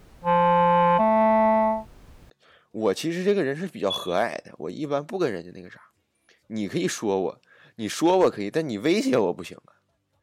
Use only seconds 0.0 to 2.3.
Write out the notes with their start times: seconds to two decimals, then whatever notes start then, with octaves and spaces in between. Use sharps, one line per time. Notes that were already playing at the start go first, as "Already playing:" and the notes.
0.24 F3
0.99 A3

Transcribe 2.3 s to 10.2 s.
我其实这个人是比较和蔼的，我一般不跟人家那个啥。你可以说我，你说我可以，但你威胁我不行啊，